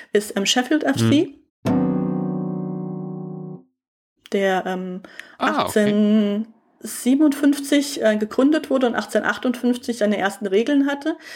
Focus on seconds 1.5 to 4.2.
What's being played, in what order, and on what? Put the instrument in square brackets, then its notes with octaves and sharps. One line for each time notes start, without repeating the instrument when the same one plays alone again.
[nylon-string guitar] D3 D#3 F#3 B3 C4 D4